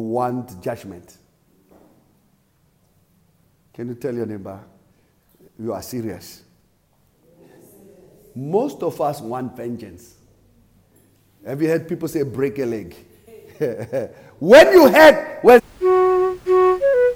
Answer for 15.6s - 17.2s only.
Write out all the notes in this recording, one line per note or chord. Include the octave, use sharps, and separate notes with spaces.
F#4
F#4
C#5
B4